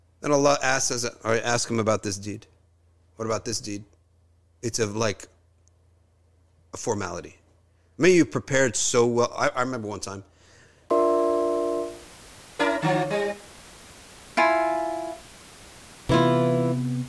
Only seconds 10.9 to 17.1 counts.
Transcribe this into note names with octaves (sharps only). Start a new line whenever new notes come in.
D4 F4 A#4 D5 E5 C6
C#4 E4 A#4
D3 F3
G3
E4 F4 G#5
C3 E3 B3 E4 F4